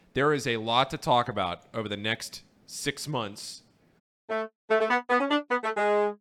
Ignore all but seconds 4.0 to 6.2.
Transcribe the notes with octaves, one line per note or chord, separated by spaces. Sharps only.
A3
A3
A3
B3
B3
C#4
D4
B3
A3
G#3